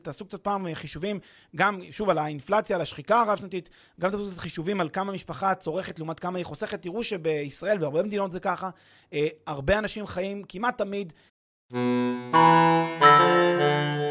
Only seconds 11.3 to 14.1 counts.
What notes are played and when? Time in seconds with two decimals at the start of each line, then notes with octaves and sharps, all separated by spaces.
11.73 B2
12.34 E3 A#5 B5 C#6
13.01 D3 B5 E6 A#6
13.19 F3
13.56 D3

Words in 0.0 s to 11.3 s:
תעשו קצת פעם אה, חישובים, גם, שוב, על האינפלציה, על השחיקה הרב-שנתית, גם תעשו קצת חישובים על כמה משפחה צורכת לעומת כמה היא חוסכת. תראו שבישראל, והרבה מדינות זה ככה, הרבה אנשים חיים כמעט תמיד